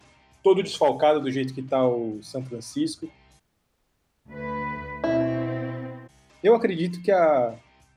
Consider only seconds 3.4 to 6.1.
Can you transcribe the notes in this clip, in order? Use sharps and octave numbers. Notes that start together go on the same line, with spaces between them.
D2 B4
B2 C4 E4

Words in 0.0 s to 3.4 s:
todo desfalcado do jeito que está o São Francisco.